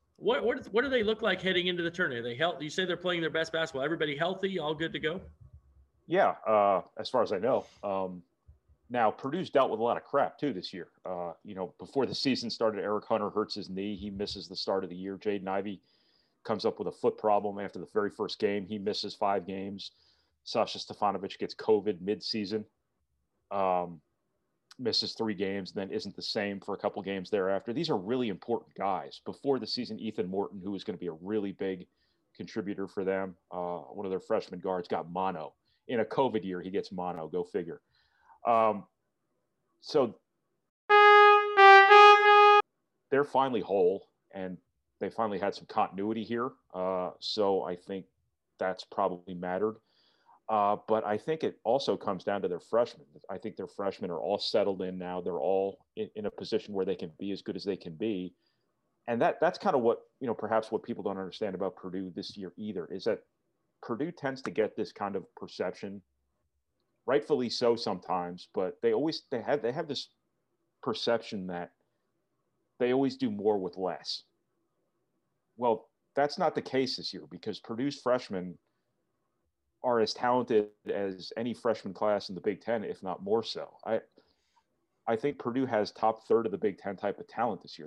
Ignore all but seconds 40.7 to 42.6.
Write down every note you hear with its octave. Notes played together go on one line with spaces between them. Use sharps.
G#4
G4
G#4
G#4